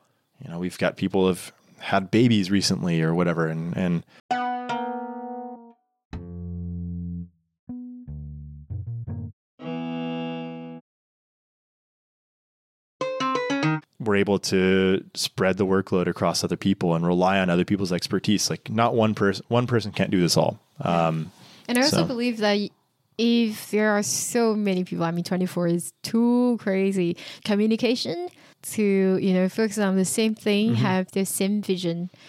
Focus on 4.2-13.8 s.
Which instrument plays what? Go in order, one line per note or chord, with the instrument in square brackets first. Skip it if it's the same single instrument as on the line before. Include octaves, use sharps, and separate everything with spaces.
[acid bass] B3 [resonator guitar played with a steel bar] F#5
[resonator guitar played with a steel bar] A#3
[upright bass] F2
[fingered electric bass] B3
D2
F#2 A#2
A#2
F#2 A2 D3 A#3
[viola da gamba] E3 B3
[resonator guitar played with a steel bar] C5
C4
B4
C#4
D#3